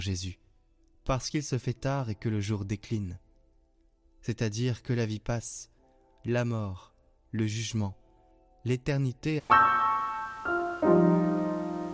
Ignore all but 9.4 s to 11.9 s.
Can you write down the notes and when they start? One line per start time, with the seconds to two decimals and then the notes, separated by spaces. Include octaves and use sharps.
9.50 A5 C#6 E6 G6 A#6
10.45 F4 F6
10.82 F3 G3 D#4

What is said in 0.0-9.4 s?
Jésus, parce qu'il se fait tard et que le jour décline, c'est-à-dire que la vie passe, la mort, le jugement, l'éternité